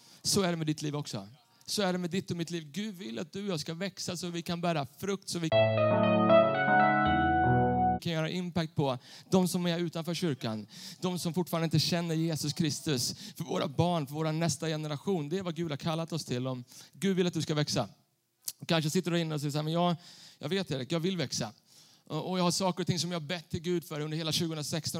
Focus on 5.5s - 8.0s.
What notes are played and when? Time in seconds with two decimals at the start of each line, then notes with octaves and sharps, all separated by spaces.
5.52 A2 E5
5.77 D#5
5.91 F#3 A3
6.03 D#5
6.29 C#3 E5
6.54 F#5
6.68 G#3 D#4
6.80 E5
7.05 E2 F#5
7.44 B2 F#3